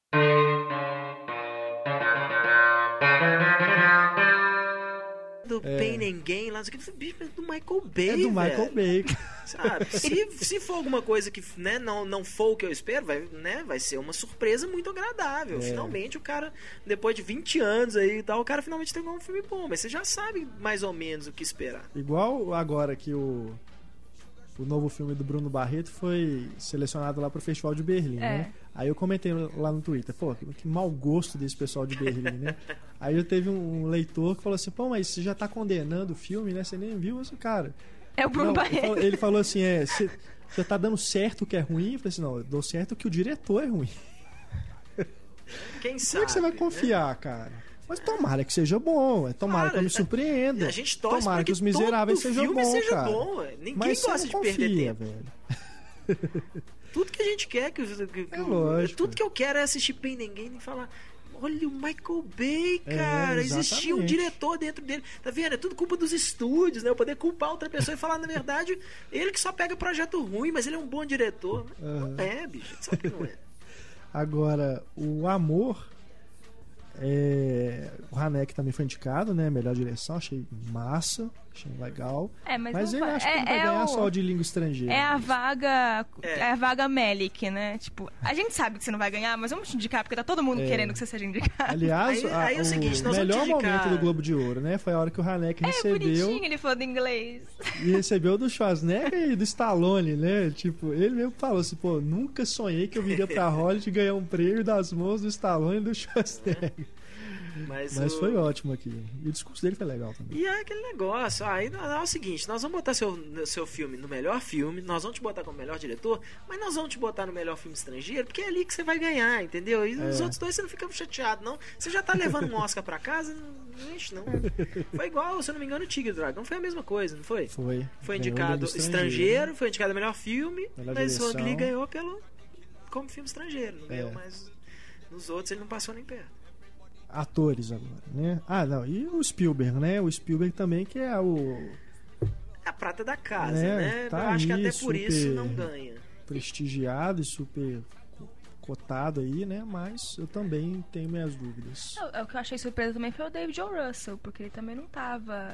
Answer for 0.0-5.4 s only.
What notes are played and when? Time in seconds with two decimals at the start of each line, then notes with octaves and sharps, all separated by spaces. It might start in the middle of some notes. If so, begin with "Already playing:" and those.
0.13 D3
0.70 C#3
1.28 A#2
1.86 C#3
2.00 A#2
2.15 C#3
2.29 A#2
2.44 A#2
3.01 C#3
3.20 E3
3.40 F3
3.60 F3
3.67 G3
3.77 F3
4.17 G3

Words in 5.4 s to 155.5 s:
Do É. Pain and Gain lá. não sei o que. Eu Bicho, é do Michael Bay. É do Michael velho. Bay. Sabe? Se, se for alguma coisa que né, não, não for o que eu espero, vai, né, vai ser uma surpresa muito agradável. É. Finalmente o cara, depois de 20 anos aí e tal, o cara finalmente tem um filme bom. Mas você já sabe mais ou menos o que esperar. Igual agora que o. O novo filme do Bruno Barreto foi selecionado lá pro Festival de Berlim, É. né? Aí eu comentei lá no Twitter, pô, que, que mau gosto desse pessoal de Berlim, né? Aí eu teve um leitor que falou assim, pô, mas você já tá condenando o filme, né? Você nem viu isso, cara. É o Bruno Não, ele, Barreto. falou, ele falou assim: é, você tá dando certo o que é ruim? Eu falei assim: não, eu dou certo que o diretor é ruim. Quem sabe? Como é que você vai né? confiar, cara? Mas tomara que seja bom, é, tomara Claro, que eu me surpreenda. A gente torce tomara pra que, os miseráveis todo sejam filme bons, seja cara. bom. ué. Ninguém Mas gosta de perder confia, tempo. velho. Tudo que a gente quer, que, que- que- É lógico. tudo que eu quero é assistir Pain Ninguém e falar. Olha o Michael Bay, É, cara. Existia um diretor dentro dele. Tá vendo? É tudo culpa dos estúdios, né? Eu poder culpar outra pessoa e falar, na verdade, ele que só pega projeto ruim, mas ele é um bom diretor. Aham. Não é, bicho. Sabe que não é. Agora, o Amor. É, O Hanek também foi indicado, né? Melhor direção, achei massa, achei legal. É, mas, Mas, ele vai- que é, não vai é ganhar o- só o de língua estrangeira. É a vaga. É. É. a vaga Melik, né? Tipo, a gente sabe que você não vai ganhar, mas vamos te indicar, porque tá todo mundo É. querendo que você seja indicado. Aliás, Aí- a- aí é o seguinte, melhor momento do Globo de Ouro, né? Foi a hora que o Hanek É recebeu bonitinho ele falando inglês. e recebeu do Schwarzenegger e do Stallone, né? Tipo, ele mesmo falou assim, pô, nunca sonhei que eu viria pra Hollywood e ganhar um prêmio das mãos do Stallone e do Schwarzenegger. Mas, Mas o- foi ótimo aqui. E o discurso dele foi legal também. E é aquele negócio, aí não- não, é o seguinte, nós vamos botar seu, seu filme no melhor filme, nós vamos te botar como melhor diretor, mas nós vamos te botar no melhor filme estrangeiro, porque é ali que você vai ganhar, entendeu? E os É. outros dois você não fica chateado, não. Você já tá levando um Oscar pra casa, não, enche, não. Foi igual, se eu não me engano, o Tigre o Dragão foi a mesma coisa, não foi? Foi. Foi Ganhou indicado do estrangeiro, foi indicado melhor filme, Melhor mas o direção. Ang Lee ganhou pelo como filme estrangeiro, não ganhou É. mais. Nos outros ele não passou nem perto. Atores agora, né? Ah, não. E o Spielberg, né? O Spielberg também, que é o É a prata da casa, É, né? tá eu acho que até por isso não ganha. prestigiado e super co- cotado aí, né? Mas eu também tenho minhas dúvidas. É, O que eu achei surpresa também foi o David O. Russell, porque ele também não tava.